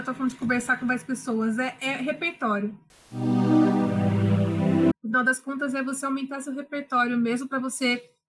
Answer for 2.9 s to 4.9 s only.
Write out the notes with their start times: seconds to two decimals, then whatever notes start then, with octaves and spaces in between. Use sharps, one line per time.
3.09 B2 G3 B3 D#4 G4
3.77 G#2 E3 G3
4.44 G2 E3 G3 C4 E4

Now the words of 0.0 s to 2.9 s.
Eu tô falando de conversar com várias pessoas. É, é repertório.